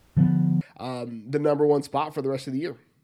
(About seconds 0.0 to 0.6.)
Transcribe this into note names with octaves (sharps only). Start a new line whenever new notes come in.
D3 F3 G#3 B3